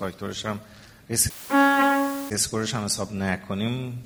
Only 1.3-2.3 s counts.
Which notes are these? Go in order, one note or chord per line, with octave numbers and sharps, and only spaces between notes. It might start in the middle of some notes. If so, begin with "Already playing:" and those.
C#4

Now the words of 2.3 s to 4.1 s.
score ش هم حساب نکنیم